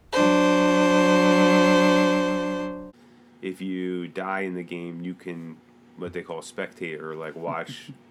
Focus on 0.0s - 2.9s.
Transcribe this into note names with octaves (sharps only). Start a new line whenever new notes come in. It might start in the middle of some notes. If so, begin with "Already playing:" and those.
F#3 D4 C5